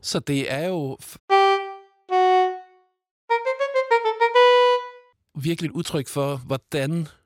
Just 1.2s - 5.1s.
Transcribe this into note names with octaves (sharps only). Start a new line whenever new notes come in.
G4
F#4
A#4
C5
C#5
C5
A#4
A4
A#4
B4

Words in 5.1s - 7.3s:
virkelig et udtryk for, hvordan